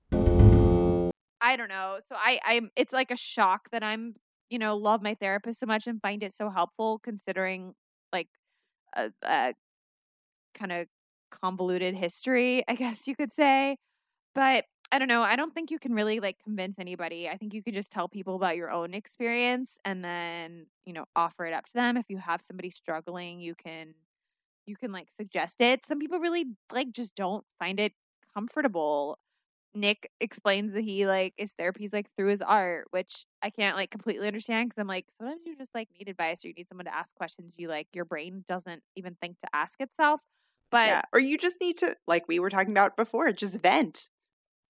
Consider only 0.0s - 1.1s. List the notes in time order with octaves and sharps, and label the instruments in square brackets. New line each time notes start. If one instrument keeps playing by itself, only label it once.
[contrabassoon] F2 [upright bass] G#2
[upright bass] F#2
G#2
F#2